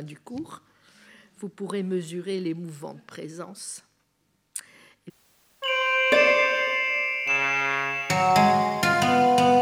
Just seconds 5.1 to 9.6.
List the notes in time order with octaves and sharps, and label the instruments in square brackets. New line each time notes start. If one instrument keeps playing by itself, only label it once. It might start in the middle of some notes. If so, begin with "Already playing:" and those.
[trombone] C5 [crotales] D7 F7 F#7
[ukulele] D5 [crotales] C7 C#7 E7
[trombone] C#3 [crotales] E7
[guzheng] F#3
G#3
F4
B3
B3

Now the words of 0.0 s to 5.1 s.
du cours, vous pourrez mesurer les mouvements de présence et